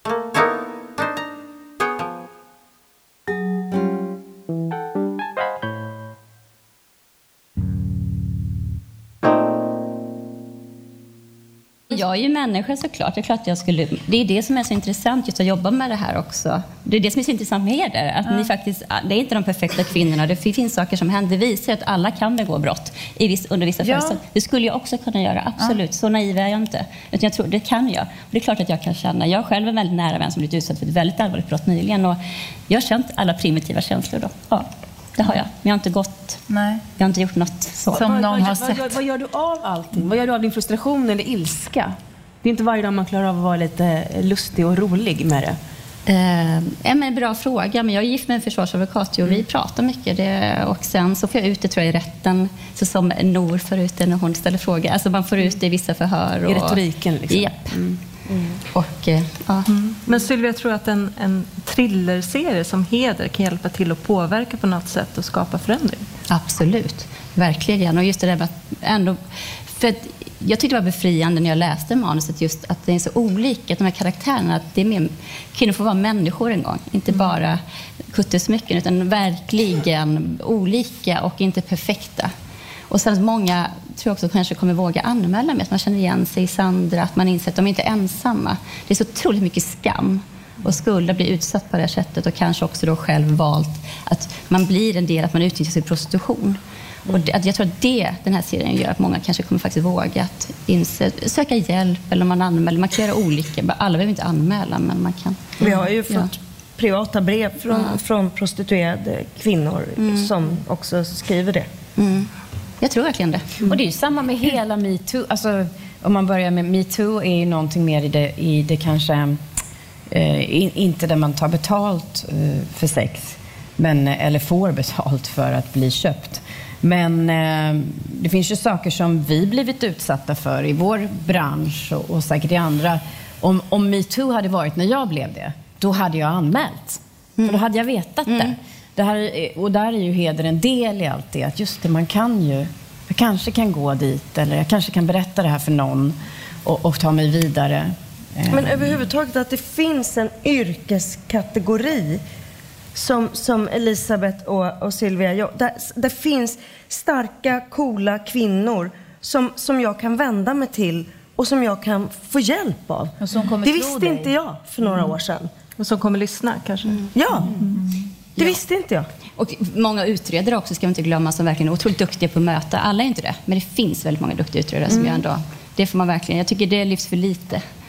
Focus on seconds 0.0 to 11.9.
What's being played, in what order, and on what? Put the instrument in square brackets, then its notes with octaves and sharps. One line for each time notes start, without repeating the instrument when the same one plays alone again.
[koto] A3 A#3
A#3 B3 D#4 E4 A4 C#5
D4 D#4 C5
A#5
B3 G#4 C#5 G5
F3
[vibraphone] F#3 [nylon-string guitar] G#4
[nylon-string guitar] G3 C#4 F4
[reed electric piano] E3
A4 F#5 G5 A5
G3 D4
G#5 A5
C5 D#5 F5 F#5 G#5 B5
A2 C#5 B5 G6
[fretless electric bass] D1 F#2
[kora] A#2 A3 C4 D#4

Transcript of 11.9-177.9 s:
men jag är ju människa såklart. Det är klart jag skulle... Det är det som är så intressant just att jobba med det här också. Det är det som är så intressant med er. Att Ja. ni faktiskt, det är inte de perfekta kvinnorna. Det finns saker som händer. Det visar att alla kan begå brott i viss, under vissa Ja. förutsättningar. Det skulle jag också kunna göra, absolut. Så naiv är jag inte. Utan jag tror, det kan jag. Och det är klart att jag kan känna. Jag är själv en väldigt nära vän som blivit utsatt för ett väldigt allvarligt brott nyligen. Och jag har känt alla primitiva känslor då. Ja, det har jag. Men jag har inte gått... Nej. Jag har inte gjort något så. vad, vad, vad, Gör, vad gör du av allting? Vad gör du av din frustration eller ilska? Det är inte varje dag man klarar av att vara lite lustig och rolig med det. Eh, men bra fråga. Men jag är gift med en försvarsadvokat och vi pratar mycket. Det, och sen så får jag ut det tror jag, i rätten, så som Nor får ut det när hon ställer frågor. Alltså man får ut det i vissa förhör. I retoriken, liksom. Japp. Och, eh, ja. Men Sylvia, jag tror att en, en thrillerserie som Heder kan hjälpa till att påverka på något sätt och skapa förändring. Absolut, verkligen. Och just det där med att ändå... För att jag tyckte det var befriande när jag läste manuset just att det är så olika, att de här karaktärerna, att det är mer, kvinnor får vara människor en gång, inte bara kuttesmycken, utan verkligen olika och inte perfekta. Och sen många tror jag också kanske kommer våga anmäla med att man känner igen sig i Sandra, att man inser att de inte är ensamma. Det är så otroligt mycket skam och skuld att bli utsatt på det här sättet och kanske också då själv valt att man blir en del, att man utnyttjas i prostitution. Och det, jag tror att det, den här serien gör att många kanske kommer faktiskt våga att inse, söka hjälp eller man anmäler. Man kan göra olika. Alla behöver inte anmäla, men man kan. Vi har ju Ja. fått privata brev från, Ja. från prostituerade kvinnor Mm. som också skriver det. Mm. Jag tror verkligen det. Och det är ju samma med hela metoo. Alltså, om man börjar med metoo är ju någonting mer i det, i det kanske, eh, in, inte där man tar betalt eh, för sex, men, eller får betalt för att bli köpt. Men eh, det finns ju saker som vi blivit utsatta för i vår bransch och, och säkert i andra. Om, om metoo hade varit när jag blev det, då hade jag anmält. För då hade jag vetat det. Det här, är- och där är ju heder en del i allt det. Att just det, man kan ju, jag kanske kan gå dit eller jag kanske kan berätta det här för någon och, och ta mig vidare. Eh, Men överhuvudtaget att det finns en yrkeskategori som, som Elisabeth och, och Silvia, jag, där, där finns starka, coola kvinnor som, som jag kan vända mig till och som jag kan få hjälp av. Och som kommer det visste dig. inte jag för några år sedan. Och som kommer lyssna kanske? Ja, det visste inte jag. Och många utredare också ska vi inte glömma som verkligen är otroligt duktiga på att möta. Alla är inte det, men det finns väldigt många duktiga utredare som Mm. gör ändå... Det får man verkligen... Jag tycker det lyfts för lite